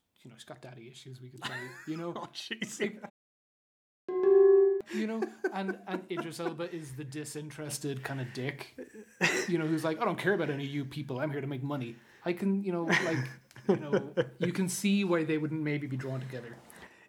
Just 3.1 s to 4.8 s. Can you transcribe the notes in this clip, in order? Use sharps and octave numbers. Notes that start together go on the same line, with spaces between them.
F#4
G4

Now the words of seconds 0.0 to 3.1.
you know, she's got daddy issues. We could say, you know, Oh, jeez.